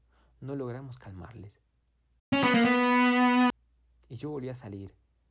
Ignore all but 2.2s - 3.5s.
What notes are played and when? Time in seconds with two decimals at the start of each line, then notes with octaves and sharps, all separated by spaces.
2.33 C#4
2.44 B3
2.54 A#3
2.65 B3